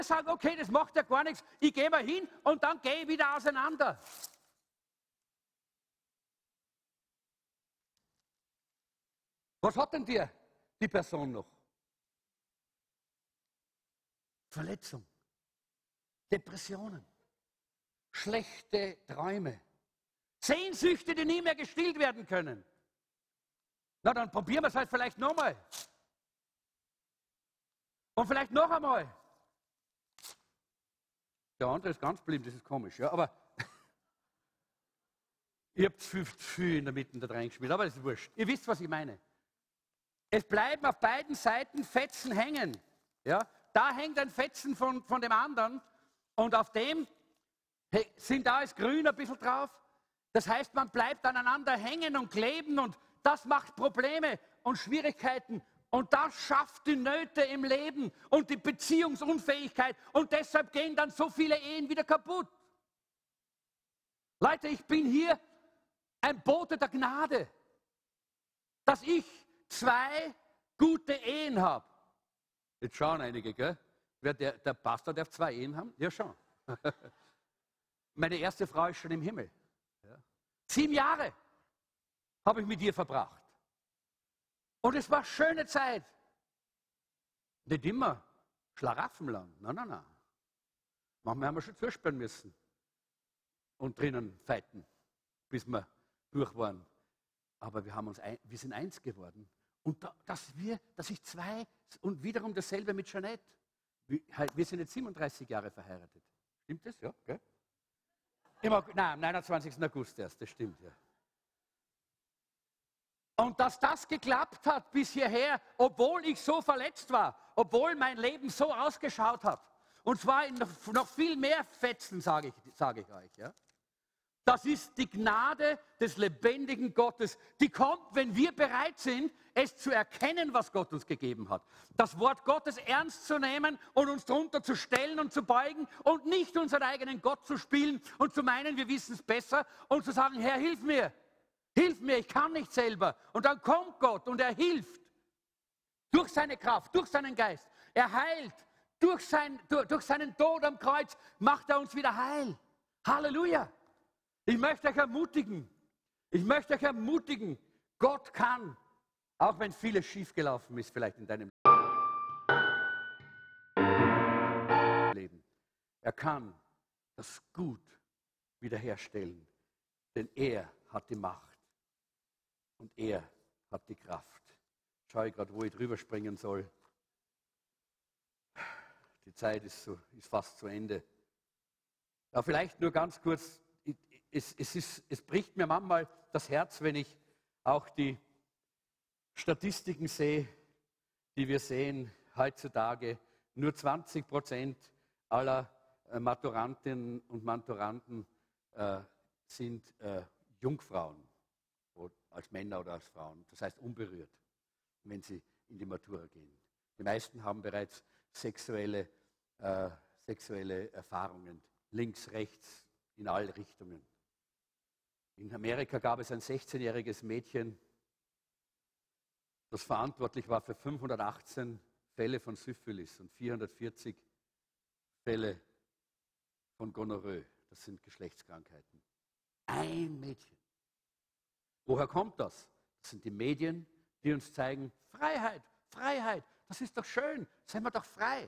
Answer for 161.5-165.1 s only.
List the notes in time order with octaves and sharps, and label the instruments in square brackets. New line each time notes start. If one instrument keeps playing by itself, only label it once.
[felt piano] D6
F#6
[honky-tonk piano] G2 A#4
B1 F#2 A#2
A#1 A#4 G#5 A5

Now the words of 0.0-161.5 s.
sagen, okay, das macht ja gar nichts, ich gehe mal hin und dann gehe ich wieder auseinander. Was hat denn dir die Person noch? Verletzung, Depressionen, schlechte Träume, Sehnsüchte, die nie mehr gestillt werden können. Na, dann probieren wir es halt vielleicht nochmal. Und vielleicht noch einmal. Der andere ist ganz blind, das ist komisch, ja, aber ihr habt viel, viel in der Mitte da reingeschmiert, aber das ist wurscht. Ihr wisst, was ich meine. Es bleiben auf beiden Seiten Fetzen hängen. Ja? Da hängt ein Fetzen von, von dem anderen und auf dem sind da ist grün ein bisschen drauf das heißt, man bleibt aneinander hängen und kleben und das macht Probleme und Schwierigkeiten und das schafft die Nöte im Leben und die Beziehungsunfähigkeit und deshalb gehen dann so viele Ehen wieder kaputt. Leute, ich bin hier ein Bote der Gnade, dass ich zwei gute Ehen habe. Jetzt schauen einige, gell? Der, der Pastor darf zwei Ehen haben? Ja, schon. Meine erste Frau ist schon im Himmel. Sieben Jahre habe ich mit ihr verbracht. Und es war schöne Zeit. Nicht immer schlaraffenlang. Nein, nein, nein. Manchmal haben wir schon zusperren müssen und drinnen feiten, bis wir durch waren. Aber wir, haben uns ein, wir sind eins geworden. Und da, dass wir, dass ich zwei, und wiederum dasselbe mit Jeanette. Wir, halt, wir sind jetzt 37 Jahre verheiratet. Stimmt das? Ja, gell? Im nein, am 29. August erst, das stimmt ja. Und dass das geklappt hat bis hierher, obwohl ich so verletzt war, obwohl mein Leben so ausgeschaut hat. Und zwar in noch viel mehr Fetzen, sage ich, sage ich euch. Ja? Das ist die Gnade des lebendigen Gottes, die kommt, wenn wir bereit sind, es zu erkennen, was Gott uns gegeben hat. Das Wort Gottes ernst zu nehmen und uns darunter zu stellen und zu beugen und nicht unseren eigenen Gott zu spielen und zu meinen, wir wissen es besser und zu sagen, Herr, hilf mir, hilf mir, ich kann nicht selber. Und dann kommt Gott und er hilft durch seine Kraft, durch seinen Geist. Er heilt. Durch, sein, durch, durch seinen Tod am Kreuz macht er uns wieder heil. Halleluja. Ich möchte euch ermutigen, ich möchte euch ermutigen, Gott kann, auch wenn vieles schiefgelaufen ist vielleicht in deinem